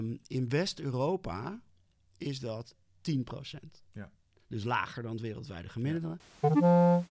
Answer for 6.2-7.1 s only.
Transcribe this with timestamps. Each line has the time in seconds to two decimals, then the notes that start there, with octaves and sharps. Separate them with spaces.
6.43 D3
6.49 D#3
6.55 D4
6.61 F3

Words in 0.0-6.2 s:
Um, in West-Europa is dat 10 procent. Ja. Dus lager dan het wereldwijde gemiddelde.